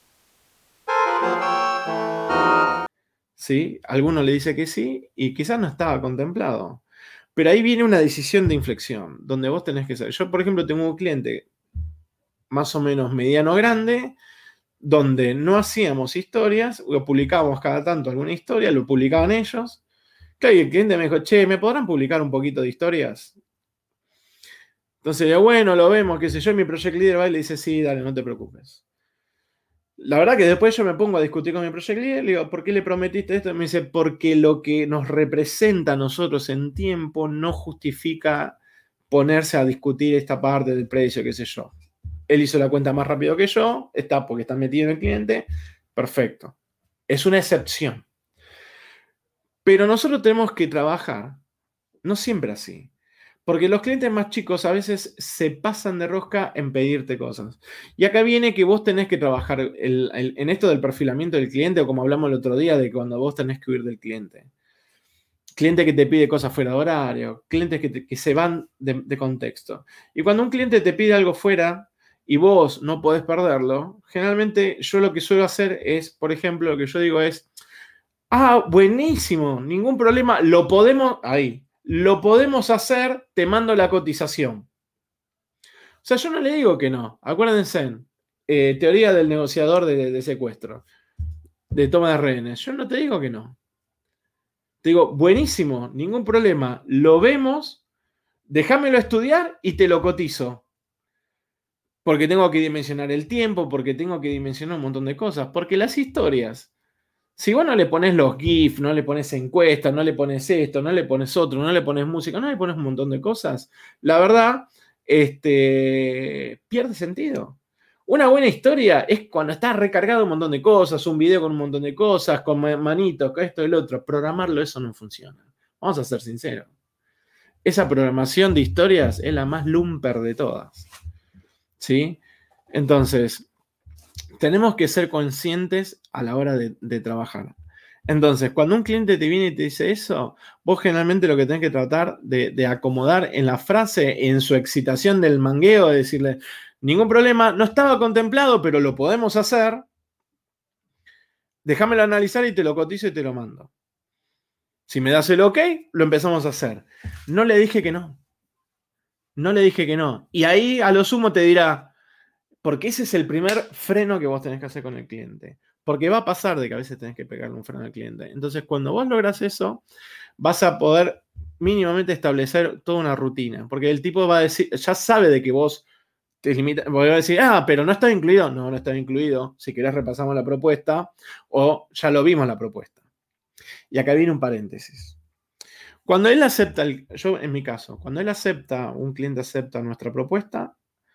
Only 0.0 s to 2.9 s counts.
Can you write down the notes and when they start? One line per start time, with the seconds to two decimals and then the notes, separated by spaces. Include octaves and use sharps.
0.88 A4 A#4 C5 G#5
1.06 F4 G#4 A#4 B4
1.22 F3 F#3 A#3 F4 G#4 C5
1.41 C#5 G5 E6
1.86 E3 A3
2.29 E2 F3 D#4 F#4 D#5 F6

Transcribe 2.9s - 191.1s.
¿sí? Alguno le dice que sí y quizás no estaba contemplado. Pero ahí viene una decisión de inflexión, donde vos tenés que ser. Yo, por ejemplo, tengo un cliente más o menos mediano grande, donde no hacíamos historias, lo publicábamos cada tanto alguna historia, lo publicaban ellos. Claro, y el cliente me dijo, che, ¿me podrán publicar un poquito de historias? Entonces, bueno, lo vemos, qué sé yo, mi project leader va y le dice, sí, dale, no te preocupes. La verdad que después yo me pongo a discutir con mi project leader, le digo, ¿por qué le prometiste esto? Y me dice, porque lo que nos representa a nosotros en tiempo no justifica ponerse a discutir esta parte del precio, qué sé yo. Él hizo la cuenta más rápido que yo, está porque está metido en el cliente, perfecto. Es una excepción. Pero nosotros tenemos que trabajar, no siempre así. Porque los clientes más chicos a veces se pasan de rosca en pedirte cosas. Y acá viene que vos tenés que trabajar en esto del perfilamiento del cliente, o como hablamos el otro día, de cuando vos tenés que huir del cliente. Cliente que te pide cosas fuera de horario, clientes que, se van de, de, contexto. Y cuando un cliente te pide algo fuera y vos no podés perderlo, generalmente yo lo que suelo hacer es, por ejemplo, lo que yo digo es, ah, buenísimo, ningún problema, lo podemos, ahí, lo podemos hacer, te mando la cotización. O sea, yo no le digo que no. Acuérdense, eh, teoría del negociador de, secuestro, de toma de rehenes. Yo no te digo que no. Te digo, buenísimo, ningún problema. Lo vemos, déjamelo estudiar y te lo cotizo. Porque tengo que dimensionar el tiempo, porque tengo que dimensionar un montón de cosas. Porque las historias si vos no le pones los GIFs, no le pones encuestas, no le pones esto, no le pones otro, no le pones música, no le pones un montón de cosas, la verdad, este, pierde sentido. Una buena historia es cuando está recargado un montón de cosas, un video con un montón de cosas, con manitos, con esto y lo otro. Programarlo, eso no funciona. Vamos a ser sinceros. Esa programación de historias es la más lumper de todas. ¿Sí? Entonces, tenemos que ser conscientes a la hora de, trabajar. Entonces, cuando un cliente te viene y te dice eso, vos generalmente lo que tenés que tratar de, acomodar en la frase, en su excitación del mangueo, de decirle, ningún problema, no estaba contemplado, pero lo podemos hacer. Déjamelo analizar y te lo cotizo y te lo mando. Si me das el ok, lo empezamos a hacer. No le dije que no. No le dije que no. Y ahí a lo sumo te dirá, porque ese es el primer freno que vos tenés que hacer con el cliente. Porque va a pasar de que a veces tenés que pegarle un freno al cliente. Entonces, cuando vos logras eso, vas a poder mínimamente establecer toda una rutina. Porque el tipo va a decir, ya sabe de que vos te limitas. Voy a decir, ah, pero no está incluido. No, no está incluido. Si querés, repasamos la propuesta o ya lo vimos la propuesta. Y acá viene un paréntesis. Cuando él acepta, yo en mi caso, cuando él acepta, un cliente acepta nuestra propuesta,